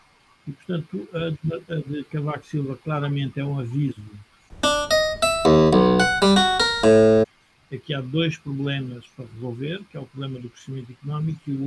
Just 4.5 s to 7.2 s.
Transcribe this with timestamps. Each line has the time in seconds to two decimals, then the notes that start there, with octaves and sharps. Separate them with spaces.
4.64 D4
4.91 D#5
5.23 E5
5.45 D#2
5.73 B1
6.00 F#5
6.22 G3
6.36 F#4
6.60 A#4
6.84 A2